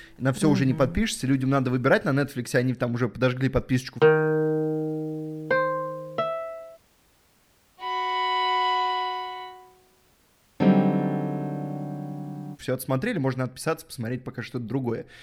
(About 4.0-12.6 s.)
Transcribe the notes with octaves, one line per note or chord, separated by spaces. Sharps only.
D#3
C5
E5
F#4 B5
D3 F#3 G3 A#3 C4 D#4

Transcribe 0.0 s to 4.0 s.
на все уже не подпишешься, людям надо выбирать на Netflix, они там уже подожгли подписочку,